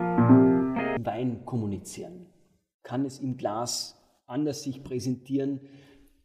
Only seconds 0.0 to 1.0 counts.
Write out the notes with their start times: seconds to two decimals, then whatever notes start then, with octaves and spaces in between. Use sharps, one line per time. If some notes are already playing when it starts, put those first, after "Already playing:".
Already playing: F3 A#3 F4
0.18 A#2
0.29 C3
0.76 A#3 G#4 D#5